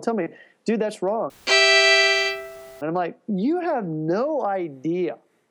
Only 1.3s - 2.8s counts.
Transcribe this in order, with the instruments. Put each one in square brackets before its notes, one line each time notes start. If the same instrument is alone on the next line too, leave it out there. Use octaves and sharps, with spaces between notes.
[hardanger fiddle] G4 E5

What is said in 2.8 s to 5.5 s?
And I'm like, you have no idea